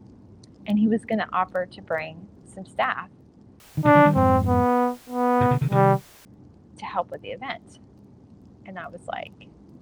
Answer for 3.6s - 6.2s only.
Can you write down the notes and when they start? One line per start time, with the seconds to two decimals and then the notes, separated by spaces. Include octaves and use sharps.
3.77 D#3
3.85 B2 D3 D4
3.95 D3 F3
4.05 D#3 G3
4.16 F2 G#2 C4
4.47 B3
5.10 B3
5.41 G#2 C3
5.51 B2 D3
5.61 C3 D#3
5.71 C3 D#3 G3